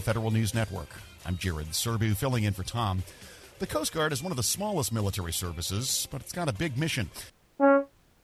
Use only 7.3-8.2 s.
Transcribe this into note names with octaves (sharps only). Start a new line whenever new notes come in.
C#4